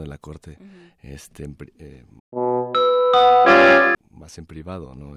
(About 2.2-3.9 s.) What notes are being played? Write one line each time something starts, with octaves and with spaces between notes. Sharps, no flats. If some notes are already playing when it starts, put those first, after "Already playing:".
B2
B4 E6
F#5 D#6
G3 C#4 F4 D5 G#6 A6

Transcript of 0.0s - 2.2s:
De la corte, este, eh,